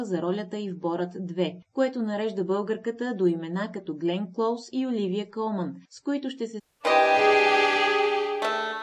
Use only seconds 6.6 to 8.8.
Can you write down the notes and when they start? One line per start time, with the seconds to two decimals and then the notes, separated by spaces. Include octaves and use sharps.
6.85 E3 C4 D4 G4 D#5 G#5
7.17 G#4
8.42 A3 E5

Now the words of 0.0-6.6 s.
за ролята и в Борът 2, което нарежда българката до имена като Глен Клоус и Оливия Колман, с които ще се